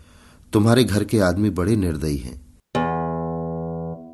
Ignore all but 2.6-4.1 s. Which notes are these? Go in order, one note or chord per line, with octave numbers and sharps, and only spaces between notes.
E2